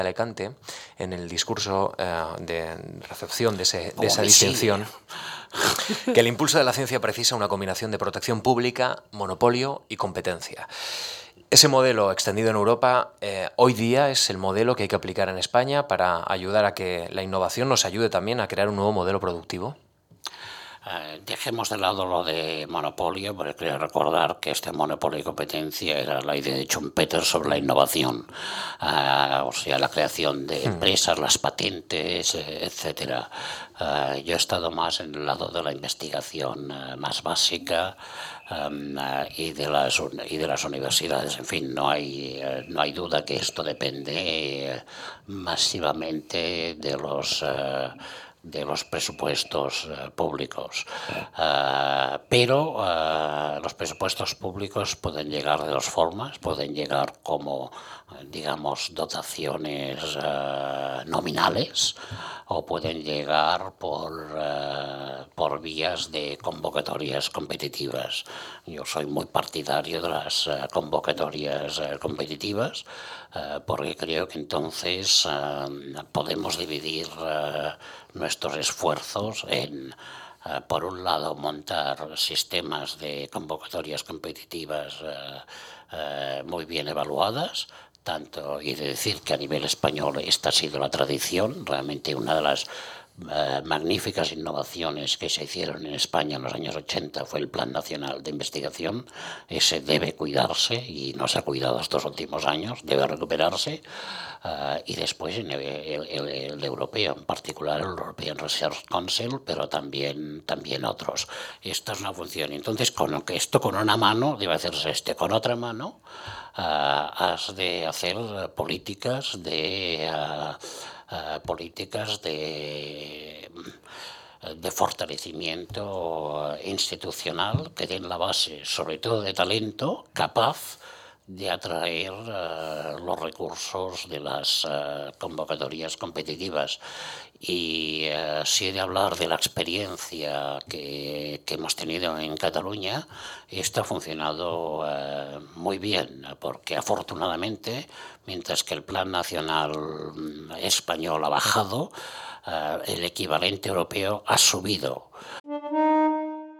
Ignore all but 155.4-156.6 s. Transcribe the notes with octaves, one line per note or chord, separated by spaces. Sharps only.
D4
D4
D#4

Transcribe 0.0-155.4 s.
de Alicante, en el discurso de recepción de, ese, de esa distinción, que el impulso de la ciencia precisa una combinación de protección pública, monopolio y competencia. Ese modelo extendido en Europa eh, hoy día es el modelo que hay que aplicar en España para ayudar a que la innovación nos ayude también a crear un nuevo modelo productivo. Eh, dejemos de lado lo de monopolio, porque quiero recordar que este monopolio y competencia era la idea de Schumpeter sobre la innovación, eh, o sea, la creación de hmm. empresas, las patentes, eh, etcétera. yo he estado más en el lado de la investigación más básica y, de las, y de las universidades. En fin, no hay, no hay duda que esto depende masivamente de los de los presupuestos eh, públicos. Eh, pero eh, los presupuestos públicos pueden llegar de dos formas, pueden llegar como, digamos, dotaciones nominales o pueden llegar por, por vías de convocatorias competitivas. Yo soy muy partidario de las convocatorias competitivas porque creo que entonces podemos dividir nuestros esfuerzos en, eh, por un lado, montar sistemas de convocatorias competitivas eh, eh, muy bien evaluadas, tanto, y de decir que a nivel español esta ha sido la tradición, realmente una de las eh, magníficas innovaciones que se hicieron en España en los años 80 fue el Plan Nacional de Investigación. Ese debe cuidarse y no se ha cuidado estos últimos años, debe recuperarse. Eh, y después el, el, europeo, en particular el European Research Council, pero también, también otros. Esta es una función. Entonces, con esto con una mano debe hacerse este, con otra mano eh, has de hacer políticas de eh, políticas de, de fortalecimiento institucional que den la base, sobre todo de talento, capaz de atraer eh, los recursos de las eh, convocatorias competitivas. Y uh, si he de hablar de la experiencia que, que hemos tenido en Cataluña, esto ha funcionado muy bien, porque afortunadamente, mientras que el Plan Nacional Español ha bajado, el equivalente europeo ha subido.